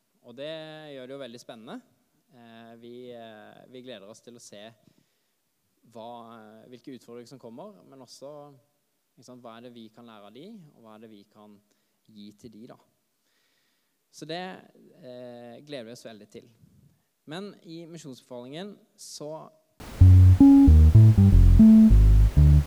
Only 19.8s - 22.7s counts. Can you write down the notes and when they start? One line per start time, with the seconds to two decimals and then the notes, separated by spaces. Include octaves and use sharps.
20.01 F#2
20.40 C#4
20.67 D#2
20.94 A2
21.17 G2
21.32 F1
21.59 A3
21.90 G#1
22.37 D2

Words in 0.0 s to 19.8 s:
Og det gjør det jo veldig spennende. Eh, vi, eh, vi gleder oss til å se hva, hvilke utfordringer som kommer, men også sant, hva er det vi kan lære av de, og hva er det vi kan gi til de da. Så det eh, gleder vi oss veldig til. Men i misjonsbefalingen så